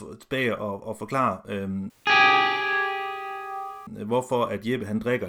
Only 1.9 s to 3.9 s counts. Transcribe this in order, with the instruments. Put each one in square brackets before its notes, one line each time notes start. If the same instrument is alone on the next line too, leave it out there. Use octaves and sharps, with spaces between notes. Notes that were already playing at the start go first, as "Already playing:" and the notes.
[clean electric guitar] G4 G#4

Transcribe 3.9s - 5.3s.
hvorfor at Jeppe han drikker.